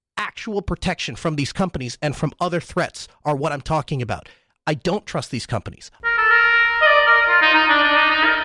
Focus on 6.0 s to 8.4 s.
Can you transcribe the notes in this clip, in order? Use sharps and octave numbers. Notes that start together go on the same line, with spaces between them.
A#4
A4
A#4
D#5
D5
A#4
F4
D#4
D#4
D4
D4
D#4
D#4
A#4